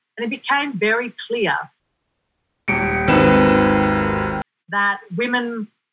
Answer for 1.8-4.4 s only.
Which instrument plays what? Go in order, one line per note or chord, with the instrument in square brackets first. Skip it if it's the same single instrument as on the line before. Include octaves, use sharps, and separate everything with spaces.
[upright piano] D#1 C#7 D7
G#1 D#2 C4 B4 E7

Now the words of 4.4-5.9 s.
that women